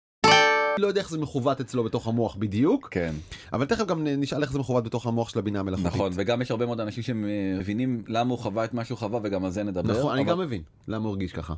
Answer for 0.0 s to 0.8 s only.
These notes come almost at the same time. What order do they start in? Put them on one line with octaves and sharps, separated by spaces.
A4 D5 G5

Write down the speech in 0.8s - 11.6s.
לא יודע איך זה מכוות אצלו בתוך המוח בדיוק כן אבל תכף גם נשאל איך זה מכוות בתוך המוח של הבינה המלאכותית. נכון וגם יש הרבה מאוד אנשים שמבינים למה הוא חווה את מה שהוא חווה וגם על זה נדבר. נכון אני אבל גם מבין למה הוא הרגיש ככה.